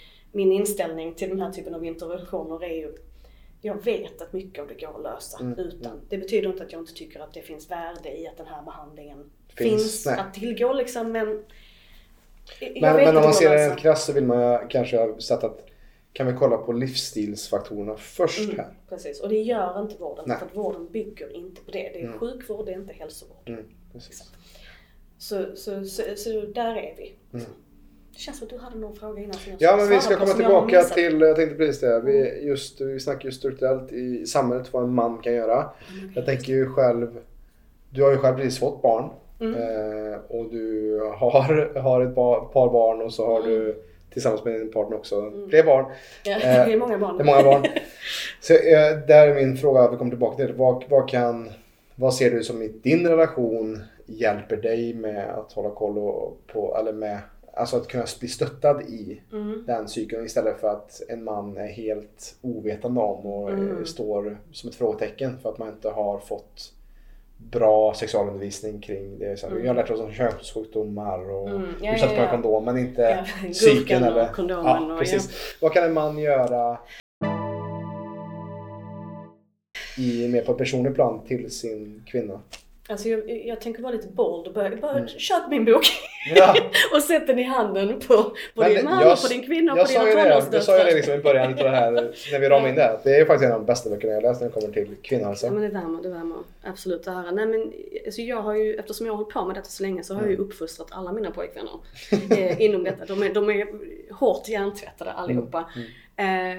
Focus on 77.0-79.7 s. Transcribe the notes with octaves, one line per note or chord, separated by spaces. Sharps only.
G#2 E3 G#3 D5 A5 B5